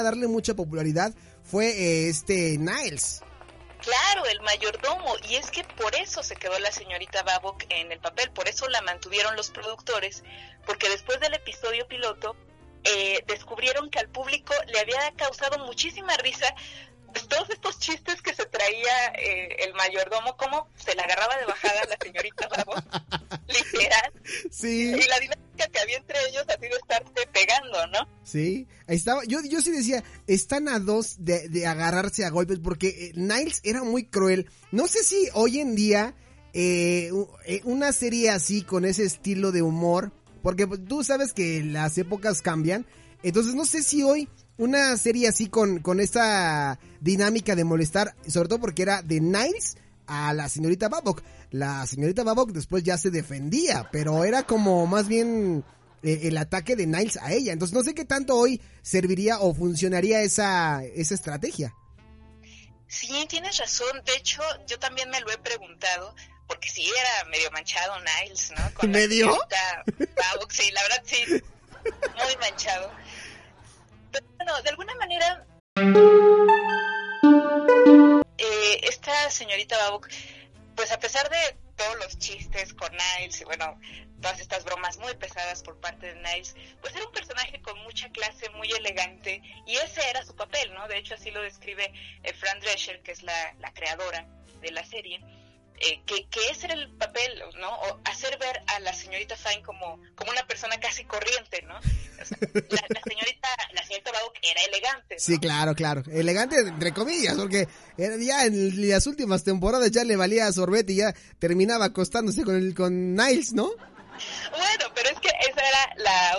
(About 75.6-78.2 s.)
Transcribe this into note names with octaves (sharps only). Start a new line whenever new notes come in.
G3
G#4
A5
G6
D4
B4
D4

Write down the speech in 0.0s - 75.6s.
darle mucha popularidad fue eh, este Niles. Claro, el mayordomo, y es que por eso se quedó la señorita Babok en el papel, por eso la mantuvieron los productores, porque después del episodio piloto eh, descubrieron que al público le había causado muchísima risa todos estos chistes que se traía eh, el mayordomo, cómo se la agarraba de bajada la señorita Babok, literal. Sí. Y la dinámica Sí, ahí estaba. Yo, yo sí decía, están a dos de, agarrarse a golpes porque eh, Niles era muy cruel. No sé si hoy en día eh, eh, una serie así con ese estilo de humor, porque pues, tú sabes que las épocas cambian. Entonces no sé si hoy una serie así con, con esta dinámica de molestar, sobre todo porque era de Niles a la señorita Babok. La señorita Babok después ya se defendía, pero era como más bien el ataque de Niles a ella. Entonces no sé qué tanto hoy serviría o funcionaría esa, esa estrategia. Sí, tienes razón. De hecho, yo también me lo he preguntado, porque sí era medio manchado Niles, ¿no? Con ¿Medio? Sí, la verdad sí, muy manchado. Pero bueno, de alguna manera,